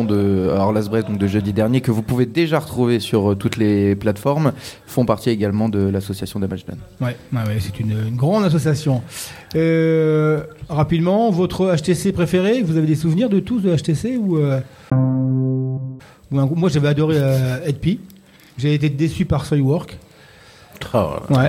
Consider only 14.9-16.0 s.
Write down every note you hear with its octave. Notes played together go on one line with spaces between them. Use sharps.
C3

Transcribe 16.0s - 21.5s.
ou un groupe? Moi, j'avais adoré euh, Edpi. J'ai été déçu par Soilwork. Ouais.